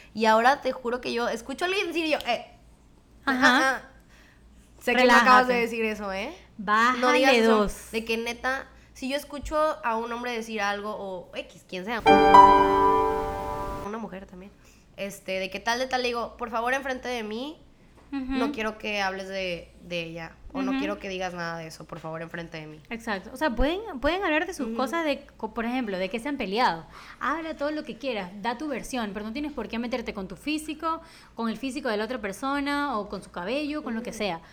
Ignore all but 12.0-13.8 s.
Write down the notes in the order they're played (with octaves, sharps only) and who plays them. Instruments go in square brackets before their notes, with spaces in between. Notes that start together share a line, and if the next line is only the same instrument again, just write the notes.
[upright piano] G3 D4 A4 [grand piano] G5
[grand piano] B5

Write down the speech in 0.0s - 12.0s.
Y ahora te juro que yo escucho a alguien decir yo, eh, ajá. Sé que no acabas de decir eso, ¿eh? Bájale no digas dos. de que neta, si yo escucho a un hombre decir algo, o X, quien sea,